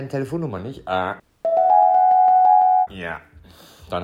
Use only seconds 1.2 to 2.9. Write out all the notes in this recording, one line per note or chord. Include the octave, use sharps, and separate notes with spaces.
E5
F#5
G#5
F#5
F#5
F#5
F#5
G#5
F#5